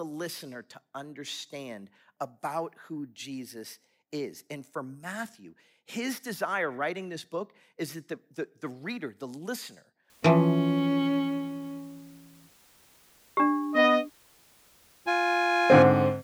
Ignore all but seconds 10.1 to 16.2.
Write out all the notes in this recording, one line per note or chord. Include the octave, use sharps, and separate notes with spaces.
E3 F3 C#4
D4 G4
B3 D#5
F4 G#5
G#2 D3 C4